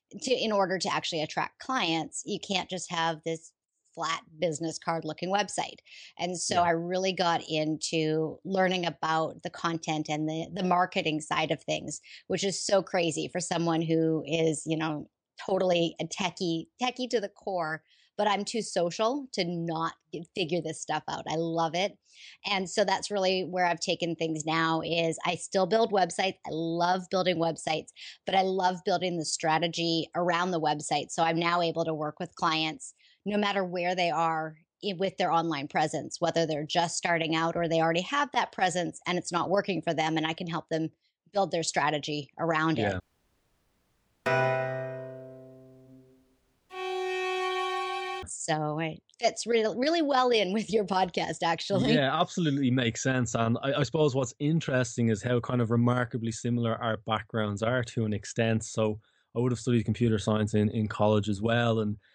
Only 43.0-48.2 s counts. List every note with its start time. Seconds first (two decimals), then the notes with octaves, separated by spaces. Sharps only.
44.26 C3 B4 D#5
46.73 F#4 G5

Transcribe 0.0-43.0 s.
to in order to actually attract clients. You can't just have this flat business card looking website. And so yeah. I really got into learning about the content and the, the marketing side of things, which is so crazy for someone who is, you know, totally a techie, techie to the core, but I'm too social to not figure this stuff out. I love it. And so that's really where I've taken things now is I still build websites. I love building websites, but I love building the strategy around the website. So I'm now able to work with clients no matter where they are with their online presence, whether they're just starting out or they already have that presence and it's not working for them, and I can help them build their strategy around yeah.